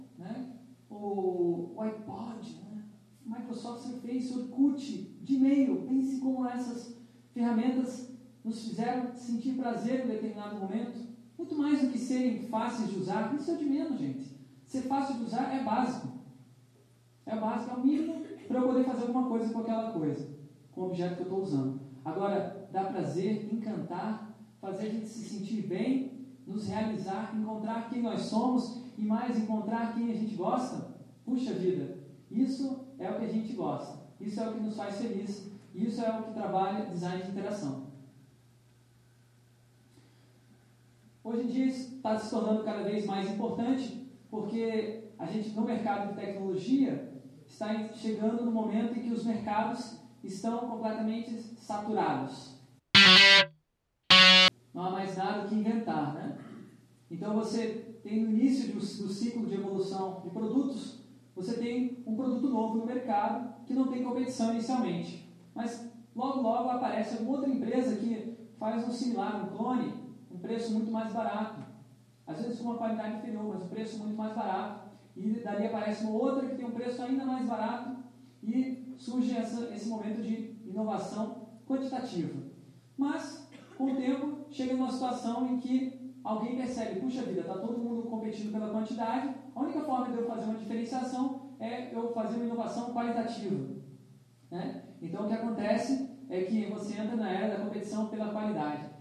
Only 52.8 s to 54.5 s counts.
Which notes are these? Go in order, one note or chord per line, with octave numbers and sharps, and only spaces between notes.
G3
F#3
G3
F#3